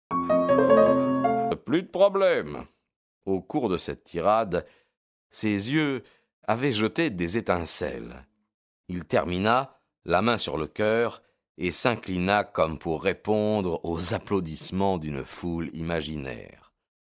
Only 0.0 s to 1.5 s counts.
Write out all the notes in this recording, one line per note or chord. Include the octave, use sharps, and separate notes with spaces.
F2 C#6
F2 D#5
C3 C#5
C5
A3 C#5
D#5
C3 C#5
C3
A3 F5